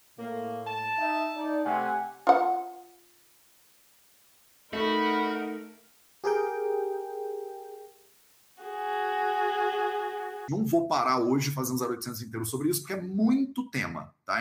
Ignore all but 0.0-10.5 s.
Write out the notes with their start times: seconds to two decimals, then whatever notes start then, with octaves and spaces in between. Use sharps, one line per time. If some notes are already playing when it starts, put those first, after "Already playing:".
0.19 A2 A#3
0.66 A5
0.99 D#4 E5
1.36 D#4 D5
1.66 C3 A3 G4 F#5 G#5
2.27 F4 F#5
4.73 A3 D#4 F#4 A#4 B5
6.24 G4 G#4 A#4 G5
8.63 F#4 G#4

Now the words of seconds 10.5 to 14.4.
Não vou parar hoje fazendo 0800 inteiro sobre isso, porque é muito tema, tá?